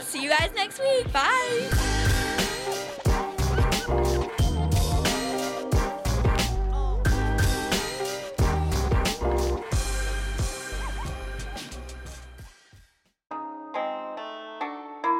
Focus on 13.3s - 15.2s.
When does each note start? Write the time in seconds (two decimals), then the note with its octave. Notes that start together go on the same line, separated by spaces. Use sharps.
13.31 C#3 D#4
13.74 F3 G#3 C4
14.17 A3
14.61 D4 F#4 A4
15.04 A#3 E4